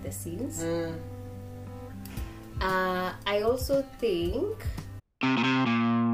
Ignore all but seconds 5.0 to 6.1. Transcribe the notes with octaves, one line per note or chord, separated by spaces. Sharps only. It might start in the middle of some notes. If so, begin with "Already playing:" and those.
C3
A#2
C3
A#2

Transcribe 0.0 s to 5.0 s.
the scenes. Uh, I also think.